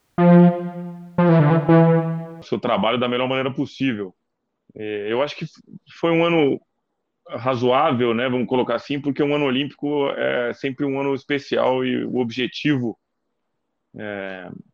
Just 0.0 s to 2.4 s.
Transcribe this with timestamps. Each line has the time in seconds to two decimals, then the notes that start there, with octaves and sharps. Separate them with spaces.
0.18 F3
1.18 F3
1.29 E3
1.40 D3
1.50 E3
1.69 E3